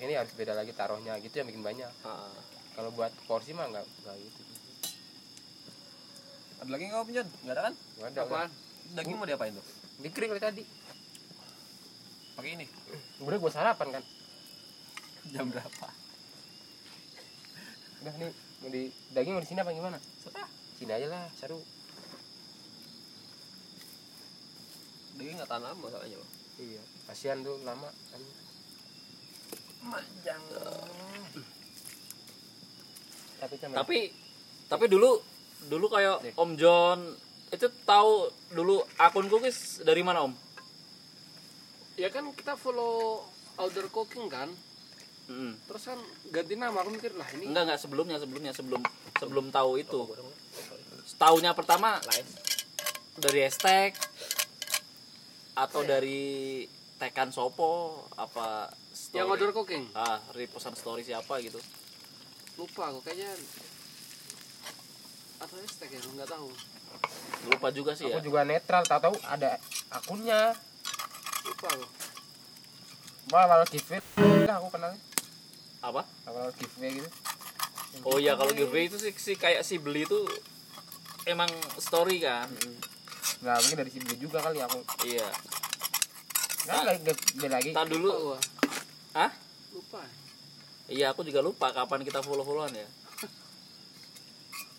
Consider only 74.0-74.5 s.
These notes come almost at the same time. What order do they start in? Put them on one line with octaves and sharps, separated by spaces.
G#3 E3 G3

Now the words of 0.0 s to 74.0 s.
ini harus beda lagi taruhnya gitu yang bikin banyak Ah, kalau buat porsi mah nggak nggak gitu Ada lagi nggak Om John? Nggak ada kan? nggak ada apaan? Daging mau diapain tuh? kali tadi Pakai ini. udah gua sarapan kan Jam berapa? udah nih mau di daging mau di sini apa gimana Serah. sini aja lah seru Daging nggak tahan lama masalahnya. Bang. iya kasihan tuh lama kan Manjang. tapi cuman Tapi tapi dulu dulu kayak Nih. Om John itu tahu dulu akun cookies dari mana Om? ya kan kita follow outdoor cooking kan Mm. terus kan ganti nama aku mikir lah ini Enggak enggak sebelumnya sebelumnya sebelum sebelum tahu itu. Setaunya pertama dari hashtag atau dari tekan sopo apa story? yang outdoor cooking ah repostan story siapa gitu lupa aku kayaknya atau hashtag ya nggak tahu lupa juga sih ya aku juga netral tahu-tahu ada akunnya lupa aku Wah, kalau giveaway